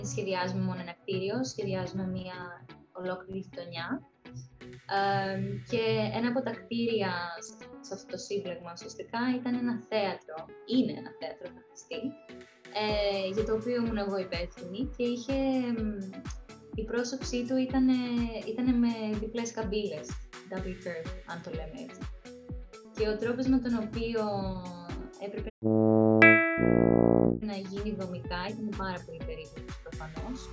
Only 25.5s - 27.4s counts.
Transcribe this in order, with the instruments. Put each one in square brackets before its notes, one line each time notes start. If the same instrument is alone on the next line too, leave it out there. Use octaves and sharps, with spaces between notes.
[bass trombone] A2
[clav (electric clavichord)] E4
[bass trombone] A#1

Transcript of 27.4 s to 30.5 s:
να γίνει δομικά ήταν πάρα πολύ περίπλοκος προφανώς